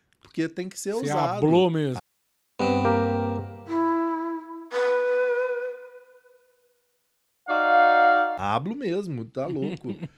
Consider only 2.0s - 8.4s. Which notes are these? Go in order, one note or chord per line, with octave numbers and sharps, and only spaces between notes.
G2 B3 C4
A#3 G4 A#4
E4
B4
D#4 F#4 D5 F5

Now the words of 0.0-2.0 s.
Porque tem que ser Você usado. hablou mesmo.